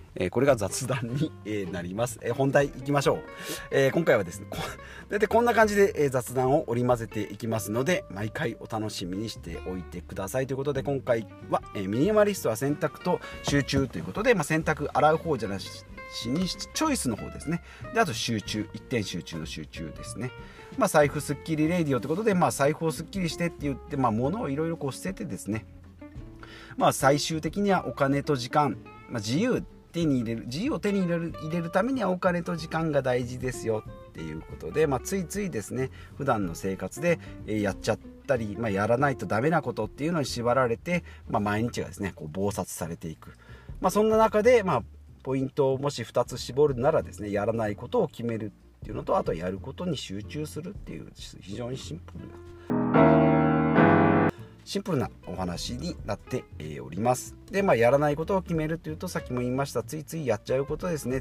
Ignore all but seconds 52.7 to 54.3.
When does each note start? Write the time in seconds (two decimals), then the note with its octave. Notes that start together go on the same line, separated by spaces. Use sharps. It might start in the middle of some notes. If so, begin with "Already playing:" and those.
Already playing: E1 E2 B2 G#3 D#4
52.94 D#2 D#3 A#3 C#4 E4
53.75 G1 G2 E3 G#3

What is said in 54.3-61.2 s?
シンプルなお話になっております。で、まあ、やらないことを決めるというと、さっきも言いました、ついついやっちゃうことですね。